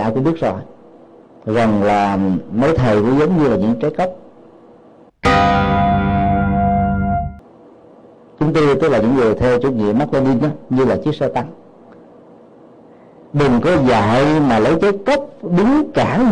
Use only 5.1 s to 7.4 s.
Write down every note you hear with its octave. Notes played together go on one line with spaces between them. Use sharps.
F#1 D2 G2 C4 G4 B4 D#5 F5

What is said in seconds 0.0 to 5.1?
ai cũng biết rồi rằng là mấy thầy cũng giống như là những trái cốc